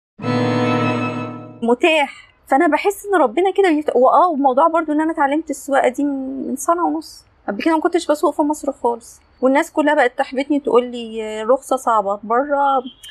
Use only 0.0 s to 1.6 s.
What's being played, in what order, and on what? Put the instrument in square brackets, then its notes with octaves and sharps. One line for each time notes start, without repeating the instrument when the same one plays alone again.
[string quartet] A#2 D3 D#3 B3 E6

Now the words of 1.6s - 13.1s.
متاح. فانا بحس ان ربنا كده بيفت... آه وموضوع برضو ان أنا اتعلمت السواقة دي من سنة ونص. قبل كده ما كنتش بسوق في مصر خالص. والناس كلها بقت تحبطني تقول لي رخصة صعبة بره